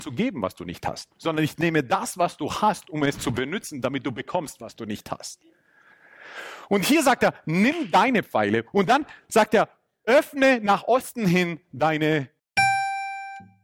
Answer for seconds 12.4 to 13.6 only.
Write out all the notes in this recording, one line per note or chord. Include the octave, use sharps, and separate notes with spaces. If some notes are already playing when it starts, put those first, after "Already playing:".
G5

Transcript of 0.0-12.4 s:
zu geben, was du nicht hast, sondern ich nehme das, was du hast, um es zu benutzen, damit du bekommst, was du nicht hast. Und hier sagt er, nimm deine Pfeile. Und dann sagt er, öffne nach Osten hin deine,